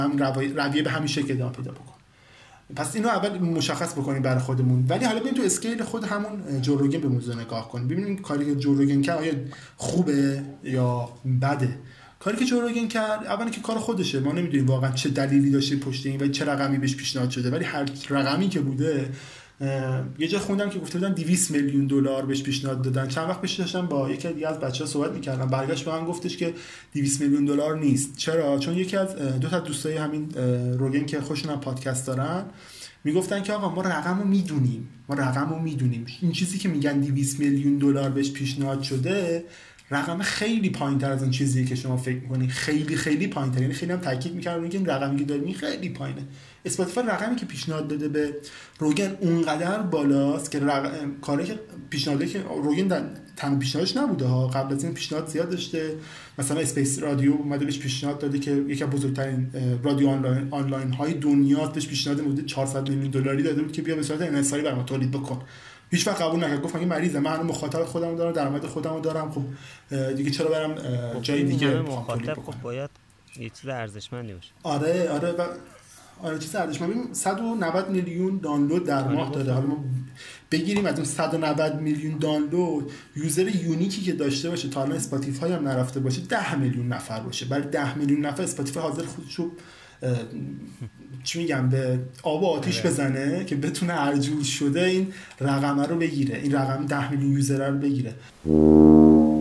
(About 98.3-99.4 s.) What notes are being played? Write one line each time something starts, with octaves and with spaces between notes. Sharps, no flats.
D#2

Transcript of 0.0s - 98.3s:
هم رویه به همین شکل ادامه پیدا بکن پس اینو اول مشخص بکنیم برای خودمون. ولی حالا ببین تو scale خود همون جو روگن به موضوع نگاه کنیم. ببینیم کاری که جو روگن کرد آیا خوبه یا بده. کاری که جو کرد اولا که کار خودشه ما نمی‌دونیم واقعا چه دلیلی داشته پشت این و چه رقمی بهش پیشنهاد شده ولی هر رقمی که بوده یه جا خوندم که گفته بودن 200 میلیون دلار بهش پیشنهاد دادن. چند وقت پیش داشتم با یکی دیگه از بچه‌ها صحبت می‌کردم. برگشت به من گفتش که 200 میلیون دلار نیست. چرا؟ چون یکی از دو تا دوستای همین روگن که خوشون پادکست دارن می‌گفتن که آقا ما رقم رو می‌دونیم. ما رقم رو می‌دونیم. این چیزی که میگن 200 میلیون دلار بهش پیشنهاد شده رقم خیلی پایین تر از اون چیزی که شما فکر می‌کنی. خیلی خیلی پایین تر یعنی خیلی هم تاکید می‌کردن که این رقمی که داریم خیلی پایینه. اسپاتیفای رقمی که پیشنهاد داده به روگن اونقدر بالاست که رقم... کاری که پیشنهاد که روگن در تن پیشنهادش نبوده ها. قبل از این پیشنهاد زیاد داشته. مثلا اسپیس رادیو اومده بهش پیشنهاد داده که یکی از بزرگترین رادیو online, online های دنیا بهش پیشنهاد مورد 400 میلیون دلاری داده بود که بیا به صورت انحصاری برام تولید بکن. هیچ وقت قبول نکرد. گفت مگه مریضه من مخاطب خودم دارم درآمد خودم دارم. خب دیگه چرا برم خب جای دیگه مخاطب خب باید یه چیز ارزشمندی باشه. آره آره و آره چیز ارزشمند ببین 190 میلیون دانلود در ماه داره. حالا بگیریم از اون 190 میلیون download user unique ی که داشته باشه تا الان اسپاتیفای هم نرفته باشه 10 میلیون نفر باشه. برای 10 میلیون نفر اسپاتیفای حاضر خودشو چی میگم به آب و آتیش بزنه که بتونه هر جور شده این رقمه رو بگیره این رقم 10 میلیون user رو بگیره.